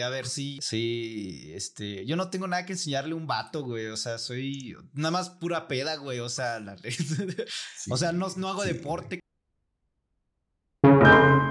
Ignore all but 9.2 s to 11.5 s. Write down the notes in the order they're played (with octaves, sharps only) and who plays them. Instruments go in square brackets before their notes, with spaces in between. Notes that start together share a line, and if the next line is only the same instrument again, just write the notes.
[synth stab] C#3
[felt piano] F1 G6
C6